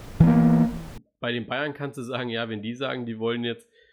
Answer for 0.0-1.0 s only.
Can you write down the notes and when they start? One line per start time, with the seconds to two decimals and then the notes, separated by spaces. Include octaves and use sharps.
0.20 E3
0.24 B3
0.27 A#3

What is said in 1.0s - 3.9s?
bei den Bayern kannst du sagen, ja, wenn die sagen, die wollen jetzt